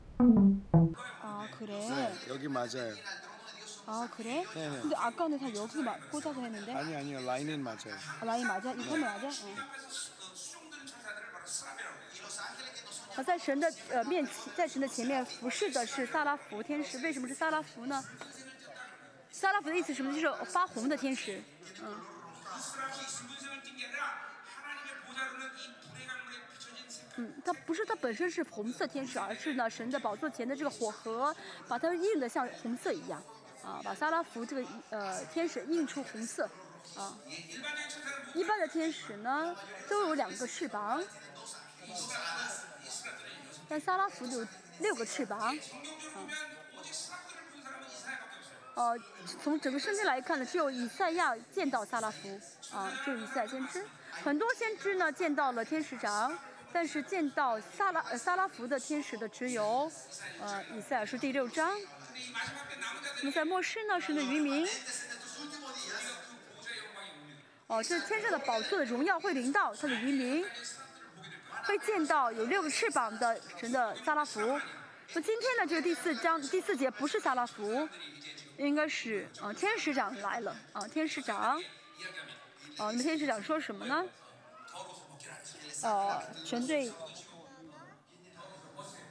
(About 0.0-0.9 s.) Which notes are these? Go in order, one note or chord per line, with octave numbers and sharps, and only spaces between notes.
B3
A3
G3
E3